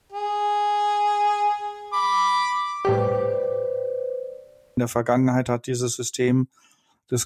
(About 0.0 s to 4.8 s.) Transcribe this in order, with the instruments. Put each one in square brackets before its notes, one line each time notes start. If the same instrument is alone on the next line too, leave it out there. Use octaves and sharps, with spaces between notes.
[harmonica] G#4
B5 D6
[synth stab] A2 G3 G4 [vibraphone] B4 C5 D5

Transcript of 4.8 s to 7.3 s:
der Vergangenheit hat dieses System des